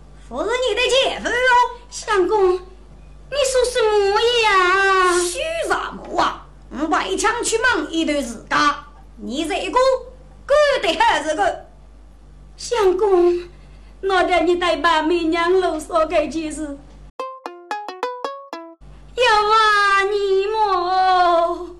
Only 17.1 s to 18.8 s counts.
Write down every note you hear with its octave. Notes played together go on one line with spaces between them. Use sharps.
C5
F4
G#4
F#4
B4
C#5
E4